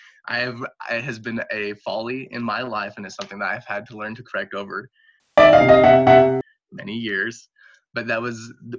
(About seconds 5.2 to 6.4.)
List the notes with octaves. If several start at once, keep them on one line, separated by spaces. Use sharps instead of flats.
D#3 D5 E5
D#5 F5
C3
D#5 F5
C3 E5 F#5
C3 E5 F#5